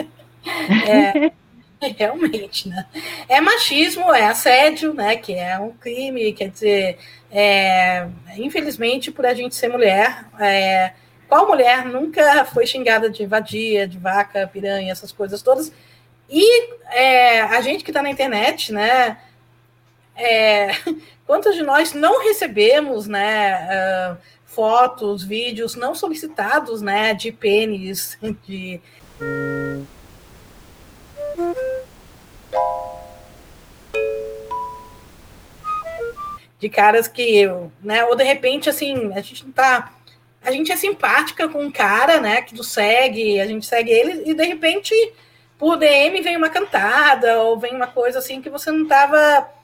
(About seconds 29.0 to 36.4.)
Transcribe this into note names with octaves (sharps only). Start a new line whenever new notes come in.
C#3 A#4
D5
F4
C5
C5 D#5 F5 G#5 B5
A4 C#5 D#7
B5
D#6
E5
A#4
D6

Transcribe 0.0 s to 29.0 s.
É, realmente, né? É machismo, é assédio, né? Que é um crime, quer dizer, é, infelizmente, por a gente ser mulher, é, qual mulher nunca foi xingada de vadia, de vaca, piranha, essas coisas todas? E é, a gente que está na internet, né? É, quantos de nós não recebemos, né? Uh, fotos, vídeos não solicitados, né? De pênis, de,